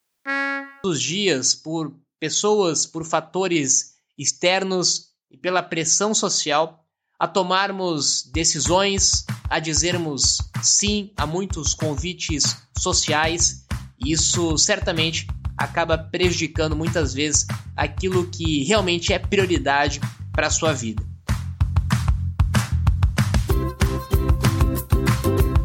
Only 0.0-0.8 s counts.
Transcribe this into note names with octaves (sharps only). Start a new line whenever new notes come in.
C#4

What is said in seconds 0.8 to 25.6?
os dias por pessoas, por fatores externos e pela pressão social a tomarmos decisões, a dizermos sim a muitos convites sociais. Isso certamente acaba prejudicando muitas vezes aquilo que realmente é prioridade para a sua vida.